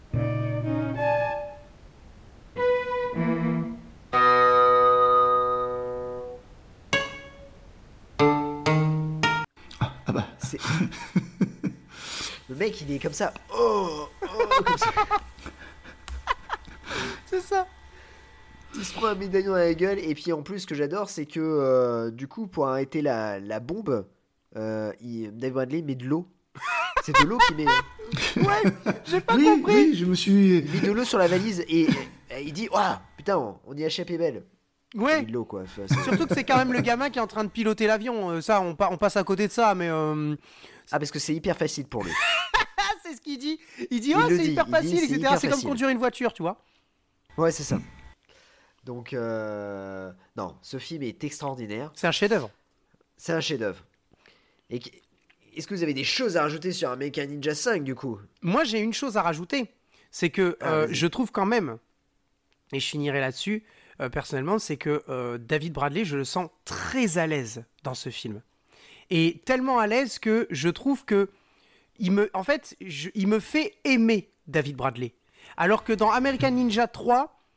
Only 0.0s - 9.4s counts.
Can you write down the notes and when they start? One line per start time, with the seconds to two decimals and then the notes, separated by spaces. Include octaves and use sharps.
0.13 A#2 C#3 D#4 D5
0.63 C#4 D#4
0.97 D5 G#5 A5
2.57 B4
3.16 E3 A#3
4.13 B2 D#6
6.93 C#5
8.19 D3
8.66 D#3
9.23 A#4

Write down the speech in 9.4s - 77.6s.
C'est- le mec, il est comme ça. Oh, oh, comme ça. C'est ça. Il se prend un médaillon à la gueule. Et puis en plus, ce que j'adore, c'est que euh, du coup, pour arrêter la, la bombe, euh, il, Dave Bradley met de l'eau. C'est de l'eau qu'il met. Ouais, j'ai pas oui, compris. oui, je me suis. Il met de l'eau sur la valise et, et il dit Waouh, putain, on, on y a échappé belle. Ouais. quoi. Surtout que c'est quand même le gamin qui est en train de piloter l'avion. Euh, ça, on, pa- on passe à côté de ça, mais. euh, Ah, parce que c'est hyper facile pour lui. C'est ce qu'il dit. Il dit, oh, c'est hyper dit, facile, etc. C'est comme conduire une voiture, tu vois. Ouais, c'est ça. Donc, euh... non, ce film est extraordinaire. C'est un chef-d'œuvre. C'est un chef-d'œuvre. Et est-ce que vous avez des choses à rajouter sur American Ninja 5 du coup? Moi, j'ai une chose à rajouter. C'est que Ah, euh, je trouve quand même, et je finirai là-dessus, euh, personnellement, c'est que euh, David Bradley, je le sens très à l'aise dans ce film. Et tellement à l'aise que je trouve que, il me, en fait, il me fait aimer David Bradley. Alors que dans American Ninja 3,